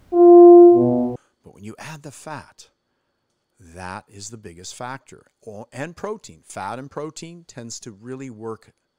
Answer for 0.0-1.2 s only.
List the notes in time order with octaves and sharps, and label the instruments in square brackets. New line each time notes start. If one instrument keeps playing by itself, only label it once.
[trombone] F4
B2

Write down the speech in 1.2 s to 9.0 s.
But when you add the fat, that is the biggest factor. And protein, fat and protein tends to really work